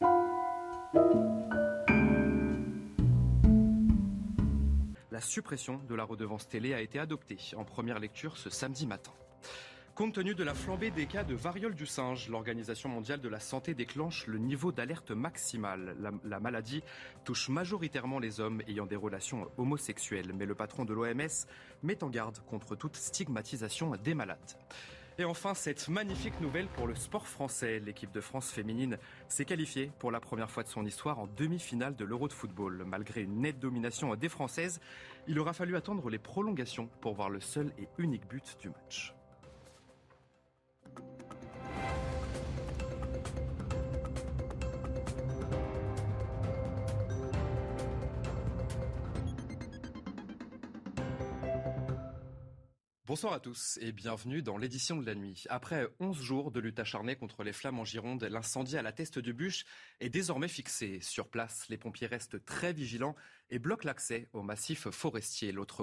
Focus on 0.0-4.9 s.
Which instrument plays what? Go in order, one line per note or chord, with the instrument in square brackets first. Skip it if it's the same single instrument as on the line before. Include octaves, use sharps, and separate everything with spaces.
[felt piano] F4 F5 F#5 B5
E4 F4 A#4 D#5 E5
A2
D5 F#6
D2 C3 G#3 D4 G6 D7
[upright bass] B1
A3
G3
C#2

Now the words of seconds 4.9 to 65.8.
la suppression de la redevance télé a été adoptée en première lecture ce samedi matin. Compte tenu de la flambée des cas de variole du singe, l'Organisation mondiale de la santé déclenche le niveau d'alerte maximal. La, la, maladie touche majoritairement les hommes ayant des relations homosexuelles, mais le patron de l'OMS met en garde contre toute stigmatisation des malades. Et enfin, cette magnifique nouvelle pour le sport français. L'équipe de France féminine s'est qualifiée pour la première fois de son histoire en demi-finale de l'Euro de football. Malgré une nette domination des Françaises, il aura fallu attendre les prolongations pour voir le seul et unique but du match. Bonsoir à tous et bienvenue dans l'édition de la nuit. Après 11 jours de lutte acharnée contre les flammes en Gironde, l'incendie à la teste du bûche est désormais fixé. Sur place, les pompiers restent très vigilants et bloquent l'accès au massif forestier. L'autre